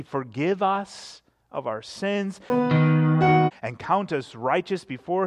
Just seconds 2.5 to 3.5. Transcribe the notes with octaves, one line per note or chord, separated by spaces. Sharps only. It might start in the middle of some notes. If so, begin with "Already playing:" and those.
Already playing: B3 B4
D#3
F#4 F#5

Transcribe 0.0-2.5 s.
forgive us of our sins